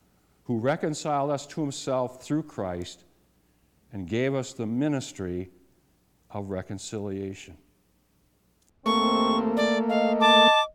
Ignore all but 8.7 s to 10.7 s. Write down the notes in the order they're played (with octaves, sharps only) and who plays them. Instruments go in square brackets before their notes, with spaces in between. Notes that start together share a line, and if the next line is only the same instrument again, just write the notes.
[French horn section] D#2 C4 [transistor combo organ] A3 A#3 [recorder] C#6
[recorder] D5
[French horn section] D#5 [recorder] F5
[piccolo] A5 [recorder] D6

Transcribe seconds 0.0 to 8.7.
who reconciled us to himself through Christ and gave us the ministry of reconciliation.